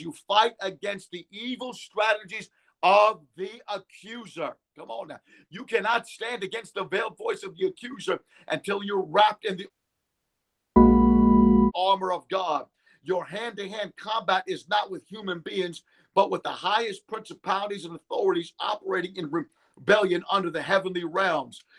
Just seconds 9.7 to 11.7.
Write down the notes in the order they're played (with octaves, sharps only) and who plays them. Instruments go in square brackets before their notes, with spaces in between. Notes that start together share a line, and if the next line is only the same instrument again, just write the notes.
[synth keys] A#1 G#3 A#3 F#4 B5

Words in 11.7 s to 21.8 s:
armor of God. Your hand to hand combat is not with human beings, but with the highest principalities and authorities operating in rebellion under the heavenly realms.